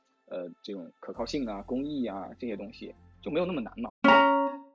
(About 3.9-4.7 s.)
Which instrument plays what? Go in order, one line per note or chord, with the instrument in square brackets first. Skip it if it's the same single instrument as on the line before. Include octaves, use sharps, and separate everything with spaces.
[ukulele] C#4 A#5